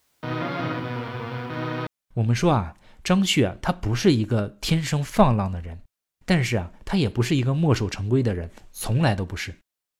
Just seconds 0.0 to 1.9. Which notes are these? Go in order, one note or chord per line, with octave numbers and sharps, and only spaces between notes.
B2 D#3
C#3 F3
B2 D#3
B2
B2
A#2
B2
A#2
B2
B2 D#3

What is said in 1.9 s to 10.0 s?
我们说啊。张旭啊，他不是一个天生放浪的人，但是啊，他也不是一个墨守成规的人，从来都不是。